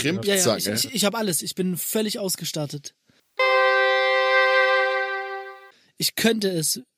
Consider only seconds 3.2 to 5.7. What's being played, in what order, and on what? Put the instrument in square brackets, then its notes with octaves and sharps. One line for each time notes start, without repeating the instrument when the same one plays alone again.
[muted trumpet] G4 [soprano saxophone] C5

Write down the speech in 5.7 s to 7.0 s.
Ich könnte es